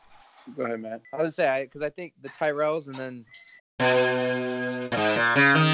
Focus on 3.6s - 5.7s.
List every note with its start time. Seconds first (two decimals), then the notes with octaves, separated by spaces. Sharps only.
3.80 B2
4.92 A#2
4.97 G#2
5.16 A#2
5.36 C#3
5.55 D#3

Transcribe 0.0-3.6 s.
go ahead, Matt. I would say because I, think the Tyrells, and then